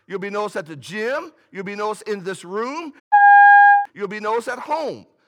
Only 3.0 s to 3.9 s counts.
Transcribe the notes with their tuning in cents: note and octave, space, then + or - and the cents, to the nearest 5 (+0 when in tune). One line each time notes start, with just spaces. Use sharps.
G#5 -40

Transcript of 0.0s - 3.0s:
You'll be noticed at the gym. You'll be noticed in this room.